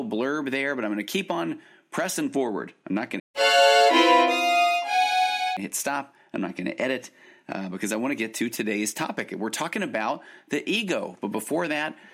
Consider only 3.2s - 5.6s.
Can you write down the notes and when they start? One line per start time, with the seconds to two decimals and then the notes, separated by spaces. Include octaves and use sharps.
3.37 A4 C#5 F5 F#6
3.92 C4 E4 F4 B4 B5
4.27 F5 D#6
4.86 F#5 G#5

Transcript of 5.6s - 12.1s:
to hit stop. I'm not going to edit uh, because I want to get to today's topic. We're talking about the ego, but before that,